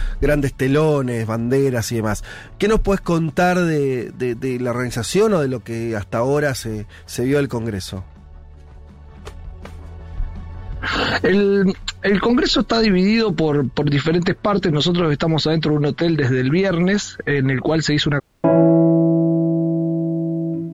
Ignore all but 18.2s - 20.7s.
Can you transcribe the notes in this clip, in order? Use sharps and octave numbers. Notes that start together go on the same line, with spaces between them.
E3 C#4 E4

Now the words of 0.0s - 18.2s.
grandes telones banderas y demás ¿qué nos puedes contar de, de- de la organización o de lo que hasta ahora se, se vio del Congreso? El, el Congreso está dividido por, por diferentes partes. Nosotros estamos adentro de un hotel desde el viernes, en el cual se hizo una